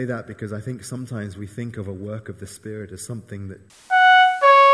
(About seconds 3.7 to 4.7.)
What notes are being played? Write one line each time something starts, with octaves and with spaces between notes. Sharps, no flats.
F#5
C#5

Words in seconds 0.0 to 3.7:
that because I think sometimes we think of a work of the Spirit as something that